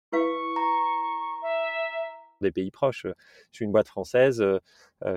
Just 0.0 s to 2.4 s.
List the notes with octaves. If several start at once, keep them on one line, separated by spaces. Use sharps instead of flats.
E4 B4 F5 C#6
A#5
E5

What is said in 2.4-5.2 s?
des pays proches. Je suis une boîte française, euh, euh,